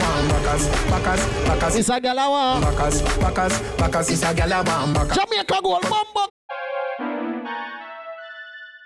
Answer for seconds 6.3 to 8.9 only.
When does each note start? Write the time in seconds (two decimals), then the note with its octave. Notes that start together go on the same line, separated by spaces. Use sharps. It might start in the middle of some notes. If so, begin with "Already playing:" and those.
6.49 C5 C#5 F5 G5 G#5
6.99 A#3 B3 D4 E4
7.44 G#5 A#5 C#6 F#6 G6 A6
7.80 E5
8.18 F#6 A6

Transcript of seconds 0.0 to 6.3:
man Backers, backers, backers It's a girl I want. Backers, backers, backers is a girl a man Backers Jamaica gold, bumbo